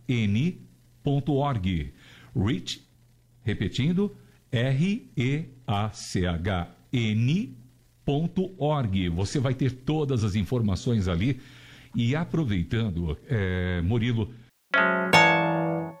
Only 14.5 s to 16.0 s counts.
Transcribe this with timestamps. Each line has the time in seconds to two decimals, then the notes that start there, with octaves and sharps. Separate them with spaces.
14.74 F#3 G#3 C#4 C5 E5 A5
15.13 F#2 E3 G#3 B4 C#5 D5 F5 A5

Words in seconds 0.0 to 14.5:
Rich, repetindo, R-E-A-C-H-N org. Você vai ter todas as informações ali. E aproveitando, é, Murilo,